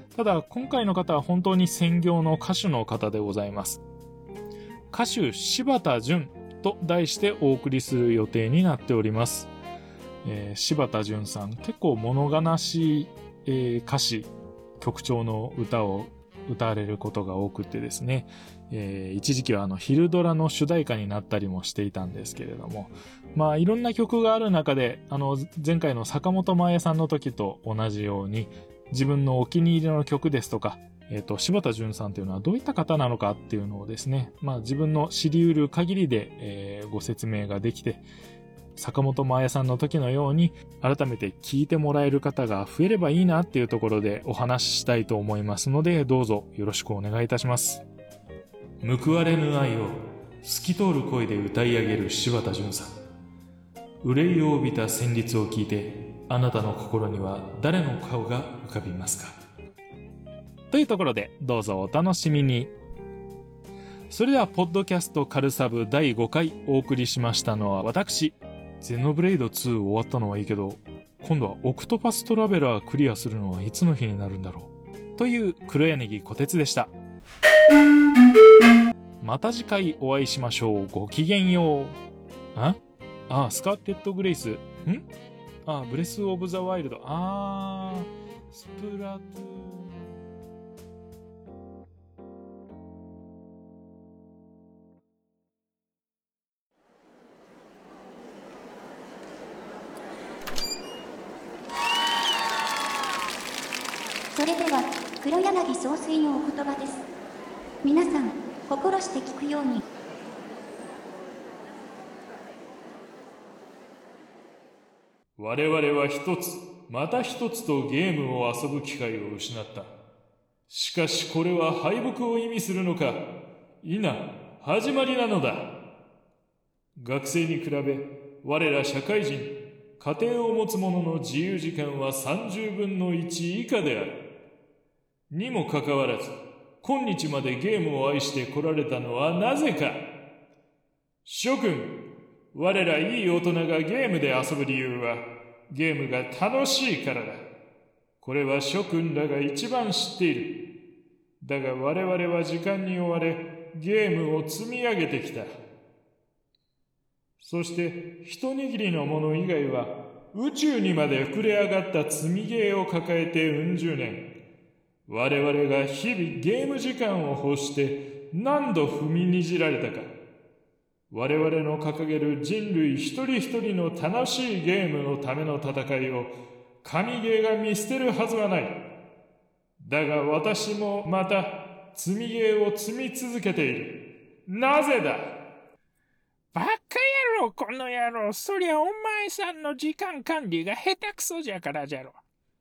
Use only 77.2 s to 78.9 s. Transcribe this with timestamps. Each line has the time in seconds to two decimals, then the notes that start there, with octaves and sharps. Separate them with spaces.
77.44 D#5
77.70 D4
78.15 B3
78.34 A4
78.61 A#3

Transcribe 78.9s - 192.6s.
また次回お会いしましょう。ごきげんよう。あ？あ、スカーテッドグレイス。ん？あ、ブレス・オブ・ザ・ワイルド。あー、スプラトゥーン。それでは黒柳総帥のお言葉です。皆さん、心して聞くように。我々は一つ、また一つとゲームを遊ぶ機会を失った。しかしこれは敗北を意味するのかいな、始まりなのだ。学生に比べ、我ら社会人、家庭を持つ者の自由時間は30分の1以下である。にもかかわらず、今日までゲームを愛して来られたのはなぜか諸君、我らいい大人がゲームで遊ぶ理由は、ゲームが楽しいからだ。これは諸君らが一番知っている。だが我々は時間に追われ、ゲームを積み上げてきた。そして、一握りの者以外は、宇宙にまで膨れ上がった積みゲーを抱えてうん十年。我々が日々ゲーム時間を欲して何度踏みにじられたか。我々の掲げる人類一人一人の楽しいゲームのための戦いを神ゲーが見捨てるはずはない。だが私もまた積みゲーを積み続けている。なぜだ？バカ野郎、この野郎。そりゃお前さんの時間管理が下手くそじゃからじゃろ。